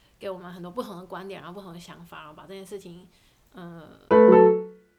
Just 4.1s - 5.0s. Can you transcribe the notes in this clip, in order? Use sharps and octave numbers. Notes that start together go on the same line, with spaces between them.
A3 B4
F#3 A4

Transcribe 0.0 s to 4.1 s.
给我们很多不同的观点，然后不同的想法，然后把这件事情，嗯，